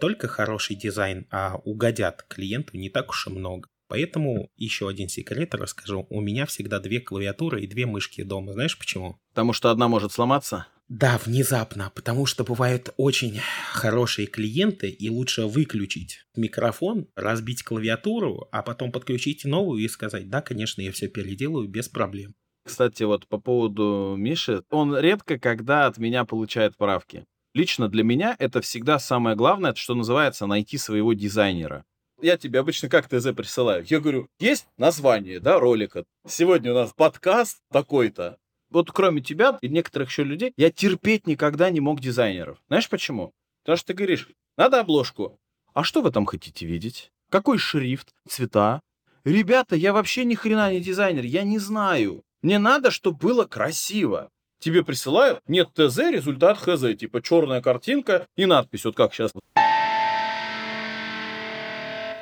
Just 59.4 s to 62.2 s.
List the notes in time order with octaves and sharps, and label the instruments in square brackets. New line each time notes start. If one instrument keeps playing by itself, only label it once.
[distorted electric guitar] A3 D#4 [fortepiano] A5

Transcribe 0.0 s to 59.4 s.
только хороший дизайн, а угодят клиенту не так уж и много. Поэтому еще один секрет расскажу. У меня всегда две клавиатуры и две мышки дома. Знаешь почему? Потому что одна может сломаться? Да, внезапно, потому что бывают очень хорошие клиенты, и лучше выключить микрофон, разбить клавиатуру, а потом подключить новую и сказать, да, конечно, я все переделаю без проблем. Кстати, вот по поводу Миши, он редко когда от меня получает правки. Лично для меня это всегда самое главное, что называется найти своего дизайнера. Я тебе обычно как ТЗ присылаю. Я говорю, есть название, да, ролика. Сегодня у нас подкаст такой-то вот кроме тебя и некоторых еще людей, я терпеть никогда не мог дизайнеров. Знаешь почему? Потому что ты говоришь, надо обложку. А что вы там хотите видеть? Какой шрифт? Цвета? Ребята, я вообще ни хрена не дизайнер, я не знаю. Мне надо, чтобы было красиво. Тебе присылают, нет ТЗ, результат ХЗ, типа черная картинка и надпись, вот как сейчас в